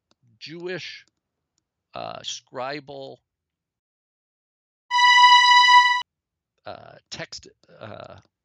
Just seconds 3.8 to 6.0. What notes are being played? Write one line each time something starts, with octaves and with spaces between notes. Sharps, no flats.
B5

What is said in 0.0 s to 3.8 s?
Jewish uh, scribal